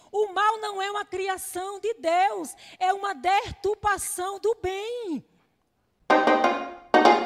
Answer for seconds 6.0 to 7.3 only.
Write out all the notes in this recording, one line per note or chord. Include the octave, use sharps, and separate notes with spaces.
C4 D#4
C4 D#4
C#4 F4
D#4 F#4
F4 G#4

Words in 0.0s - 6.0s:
O mal não é uma criação de Deus, é uma deturpação do bem.